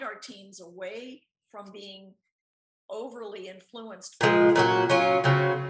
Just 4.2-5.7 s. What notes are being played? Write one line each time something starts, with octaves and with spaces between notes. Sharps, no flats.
A#2 F3 G#3
A#2 F#3 C#4 F#4
F#3 C#4 F4
C#3 F#3 C4 F#4